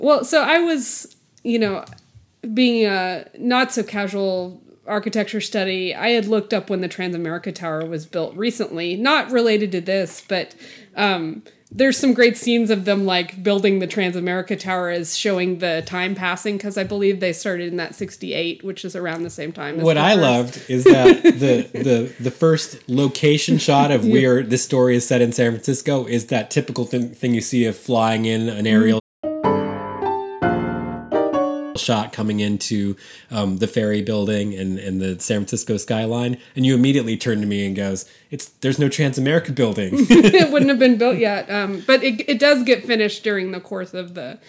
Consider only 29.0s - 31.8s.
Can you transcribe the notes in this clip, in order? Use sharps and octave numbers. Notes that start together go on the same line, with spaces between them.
D#4
G#1 G2 G#4 A4 D5 B5
G4 A5
D#1 A#1 F4 F5 F#6
D#4 E4 G4 A#4 D5
D4 C#5 F#5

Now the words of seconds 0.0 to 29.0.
Well, so I was, you know, being a not so casual architecture study, I had looked up when the Transamerica Tower was built recently, not related to this, but um, there's some great scenes of them like building the Transamerica Tower as showing the time passing because I believe they started in that 68, which is around the same time. As What I first. loved is that the the the first location shot of where this story is set in San Francisco is that typical thing, thing you see of flying in an aerial